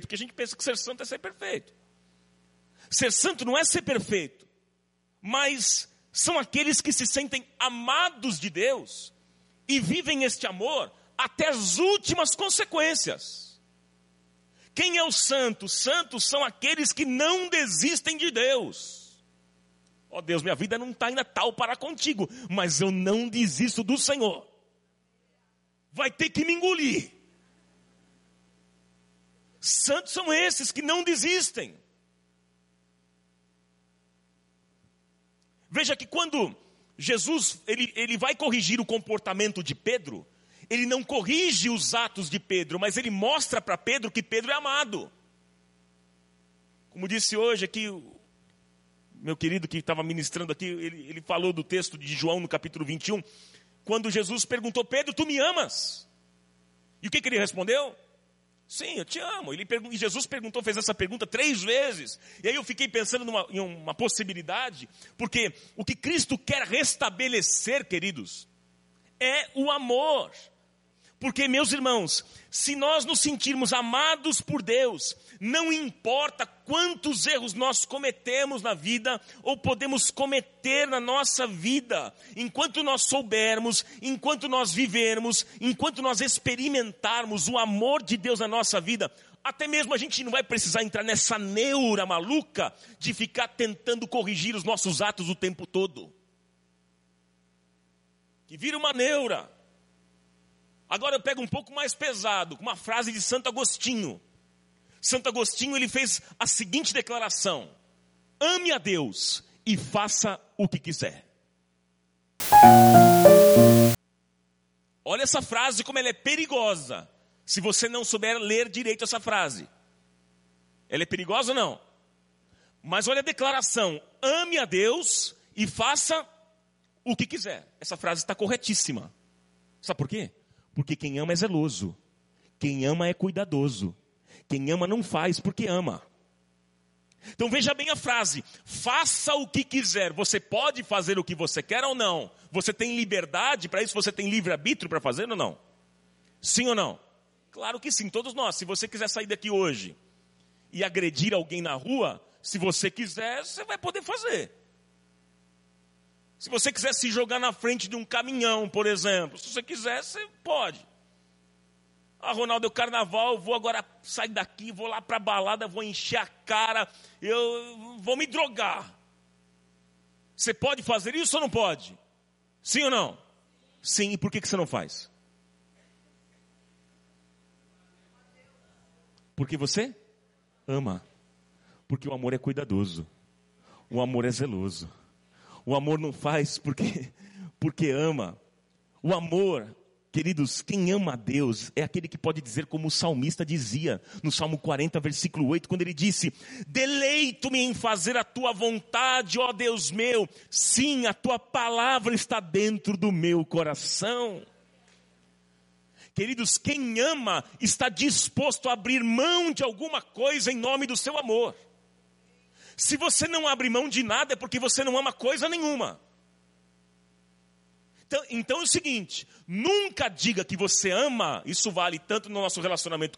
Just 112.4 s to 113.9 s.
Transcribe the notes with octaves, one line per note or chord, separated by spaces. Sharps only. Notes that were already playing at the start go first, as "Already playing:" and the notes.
G#5
A#2 F#5
F3 F5
G#3 D5
A#2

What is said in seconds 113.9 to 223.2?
Olha essa frase como ela é perigosa. Se você não souber ler direito essa frase. Ela é perigosa ou não? Mas olha a declaração: ame a Deus e faça o que quiser. Essa frase está corretíssima. Sabe por quê? Porque quem ama é zeloso. Quem ama é cuidadoso. Quem ama não faz porque ama. Então veja bem a frase: faça o que quiser. Você pode fazer o que você quer ou não? Você tem liberdade para isso? Você tem livre-arbítrio para fazer ou não? Sim ou não? Claro que sim, todos nós. Se você quiser sair daqui hoje e agredir alguém na rua, se você quiser, você vai poder fazer. Se você quiser se jogar na frente de um caminhão, por exemplo, se você quiser, você pode. Ah, Ronaldo, é carnaval, vou agora sair daqui, vou lá para a balada, vou encher a cara, eu vou me drogar. Você pode fazer isso ou não pode? Sim ou não? Sim, e por que, que você não faz? Porque você ama. Porque o amor é cuidadoso. O amor é zeloso. O amor não faz porque, porque ama. O amor Queridos, quem ama a Deus é aquele que pode dizer como o salmista dizia no Salmo 40, versículo 8, quando ele disse: Deleito-me em fazer a tua vontade, ó Deus meu. Sim, a tua palavra está dentro do meu coração. Queridos, quem ama está disposto a abrir mão de alguma coisa em nome do seu amor. Se você não abre mão de nada é porque você não ama coisa nenhuma. Então, então é o seguinte: nunca diga que você ama, isso vale tanto no nosso relacionamento